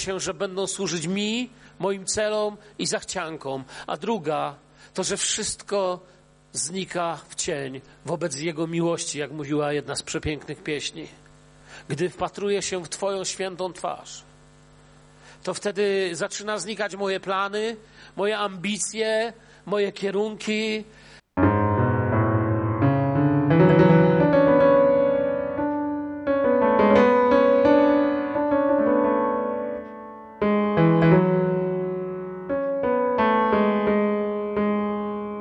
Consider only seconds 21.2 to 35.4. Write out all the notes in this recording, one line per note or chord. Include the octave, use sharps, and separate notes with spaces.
F#2
G#2
B2
A2
C#3
D3
E3
F#3
E3
F#3
E3
D4
C#4
B3
C#4
D4
C#4
B3
A3
G#3
C#4
B3
C#4
D4
D4
C#4
D4
A3
B3
A3
G#3
E3
E3
F#3
C#4
B3
A3
G#3
G#3
G#3